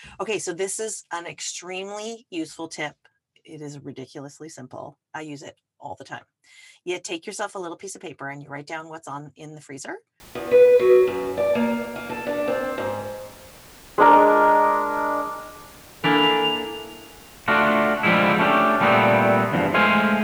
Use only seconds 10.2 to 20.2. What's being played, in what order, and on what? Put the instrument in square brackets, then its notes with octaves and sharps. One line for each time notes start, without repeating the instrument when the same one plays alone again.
[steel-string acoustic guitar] E2
B4
F#3
F#2
D5
A#3
A#3
A4
D4
C4
G#2
[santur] G#3 D4 A#4
[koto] A#3 D4 E4 [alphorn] A4 [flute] G#5 [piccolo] F7
[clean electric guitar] A3 D4 F4 F#4
D3 F3 G3 G#3 E4
A3 C#4 D4 G4
A#2 G3 A3 B3 C4
E2 G2 F3
G#3 A3 C5 F5 G#5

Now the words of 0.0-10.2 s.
Okay, so this is an extremely useful tip. It is ridiculously simple. I use it all the time. You take yourself a little piece of paper and you write down what's on in the freezer